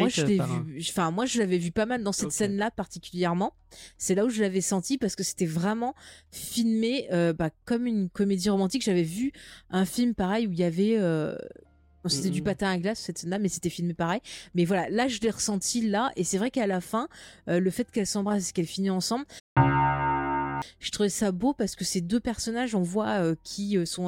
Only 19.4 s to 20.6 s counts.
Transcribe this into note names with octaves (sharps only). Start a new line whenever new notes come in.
C#2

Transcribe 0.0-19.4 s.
moi je l'ai un- vu. Enfin moi je l'avais vu pas mal dans cette scène-là particulièrement. C'est là où je l'avais senti parce que c'était vraiment filmé euh, bah, comme une comédie romantique. J'avais vu un film pareil où il y avait euh, c'était du patin à glace cette scène-là, mais c'était filmé pareil. Mais voilà, là je l'ai ressenti là, et c'est vrai qu'à la fin, euh, le fait qu'elles s'embrassent et qu'elles finissent ensemble,